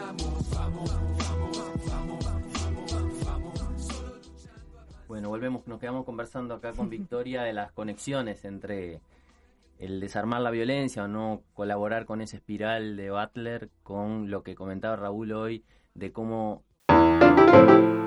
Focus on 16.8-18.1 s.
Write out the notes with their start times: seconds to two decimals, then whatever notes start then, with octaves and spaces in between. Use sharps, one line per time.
16.89 E2 E3
17.21 D4 F4
17.37 E4 G4
17.48 F4
17.53 A2 C4 E4
17.56 F3
17.68 E4 G4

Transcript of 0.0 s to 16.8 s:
Vamos, vamos, vamos, Bueno, volvemos, nos quedamos conversando acá con Victoria de las conexiones entre el desarmar la violencia o no colaborar con esa espiral de Butler con lo que comentaba Raúl hoy de cómo